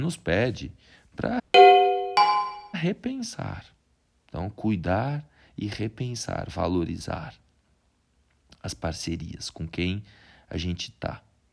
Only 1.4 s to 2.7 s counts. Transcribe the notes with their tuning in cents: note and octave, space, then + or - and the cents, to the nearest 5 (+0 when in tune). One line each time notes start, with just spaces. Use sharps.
G4 +0 B4 +0 F#5 -35
G#5 +0 C6 -25